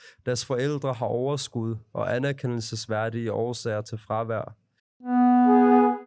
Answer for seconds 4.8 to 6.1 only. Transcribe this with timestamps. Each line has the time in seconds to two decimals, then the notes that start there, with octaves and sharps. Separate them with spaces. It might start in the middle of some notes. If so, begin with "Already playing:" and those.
5.03 B3
5.47 G#4